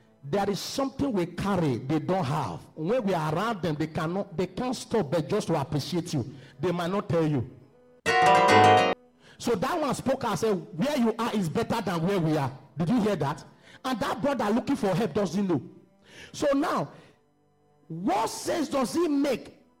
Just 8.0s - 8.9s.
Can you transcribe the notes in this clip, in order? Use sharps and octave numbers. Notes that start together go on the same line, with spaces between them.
F4 F#4 A#4 E5
F3 G3
E4 C5
G#2 A3 C4 F#4 G#4
A#3 D#5
F#3 G#5 A#5